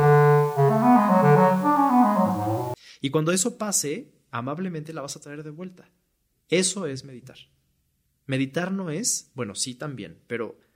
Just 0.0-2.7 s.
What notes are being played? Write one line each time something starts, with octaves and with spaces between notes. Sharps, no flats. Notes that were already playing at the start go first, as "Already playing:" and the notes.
Already playing: D3
C#3
A3
B3
G#3
F#3
D3
F#3
D4
C#4
B3
G#3
F#3
G#2
G#2
A2
B2